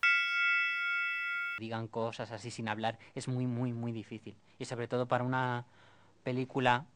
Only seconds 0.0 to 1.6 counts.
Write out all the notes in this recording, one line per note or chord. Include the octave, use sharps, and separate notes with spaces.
F6 B6 C#7 E7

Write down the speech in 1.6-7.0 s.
digan cosas así sin hablar. Es muy, muy, muy difícil. Y sobre todo para una película,